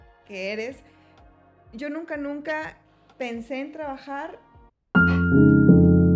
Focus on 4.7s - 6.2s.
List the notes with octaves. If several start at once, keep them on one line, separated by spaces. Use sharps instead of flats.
F2 F6
C#3 G#3 D#4
F2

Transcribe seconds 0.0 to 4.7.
que eres, yo nunca, nunca pensé en trabajar